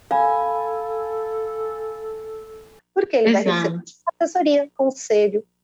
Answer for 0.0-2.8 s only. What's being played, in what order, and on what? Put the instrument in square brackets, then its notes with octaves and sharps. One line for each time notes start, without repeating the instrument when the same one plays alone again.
[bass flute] A4 [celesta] F5 B5 [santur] G#5